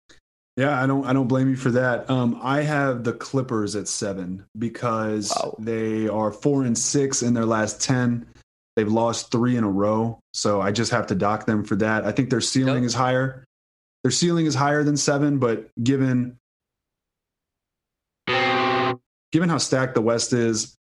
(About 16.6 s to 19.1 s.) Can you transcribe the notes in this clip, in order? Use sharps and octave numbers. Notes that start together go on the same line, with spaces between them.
B2 C4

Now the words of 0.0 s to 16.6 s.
Yeah, I don't I don't blame you for that. Um, I have the Clippers at seven because wow. they are four and six in their last ten. They've lost three in a row, so I just have to dock them for that. I think their ceiling yep. is higher. Their ceiling is higher than seven, but given